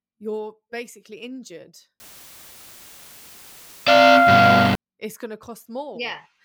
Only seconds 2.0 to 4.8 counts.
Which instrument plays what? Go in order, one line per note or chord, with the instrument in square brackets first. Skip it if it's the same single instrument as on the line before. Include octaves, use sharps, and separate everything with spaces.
[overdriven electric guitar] C4 D5 [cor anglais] F5
[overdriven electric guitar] G2 B2